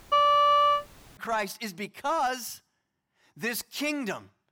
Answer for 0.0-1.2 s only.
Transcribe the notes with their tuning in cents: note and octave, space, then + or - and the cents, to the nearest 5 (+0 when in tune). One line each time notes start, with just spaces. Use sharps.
D5 -15